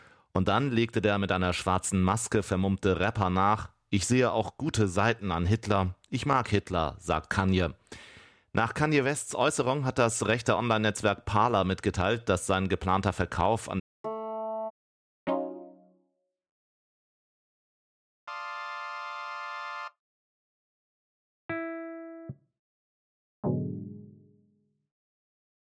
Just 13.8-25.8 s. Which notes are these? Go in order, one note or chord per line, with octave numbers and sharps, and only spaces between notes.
A3
F#3 C#4 D#4 F4
D5 F5 A5 C6 D#6
E4
G#2 B2 D3 F#3 G#3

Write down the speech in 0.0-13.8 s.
Und dann legte der mit einer schwarzen Maske vermummte Rapper nach, ich sehe auch gute Seiten an Hitler. Ich mag Hitler, sagt Kanye. Nach Kanye Wests Äußerung hat das rechte Online-Netzwerk Parler mitgeteilt, dass sein geplanter Verkauf an